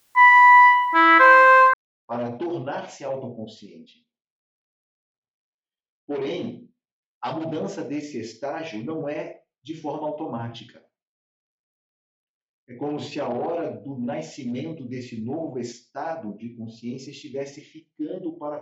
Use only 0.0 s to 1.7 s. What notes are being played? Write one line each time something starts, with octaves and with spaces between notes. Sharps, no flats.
B5
E4
C5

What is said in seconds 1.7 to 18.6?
para tornar-se autoconsciente. Porém, a mudança desse estágio não é de forma automática. É como se a hora do nascimento desse novo estado de consciência estivesse ficando para